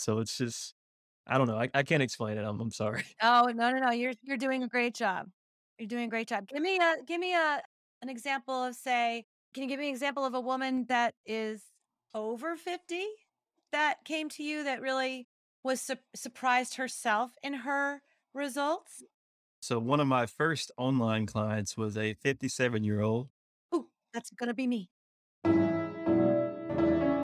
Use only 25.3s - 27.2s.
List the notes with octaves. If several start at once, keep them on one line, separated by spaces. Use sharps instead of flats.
G#2 E3 G#3 C#4 E4
B2 G#3 D4 E4
E2 C#3 G#3 D4
E4
D4
C#4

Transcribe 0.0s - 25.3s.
So it's just, I don't know, I, I can't explain it. I'm, I'm sorry. Oh, no, no, no. You're you're doing a great job. You're doing a great job. Give me a give me a an example of say can you give me an example of a woman that is over 50 that came to you that really was su- surprised herself in her results? So one of my first online clients was a 57 year old. Oh, that's going to be me.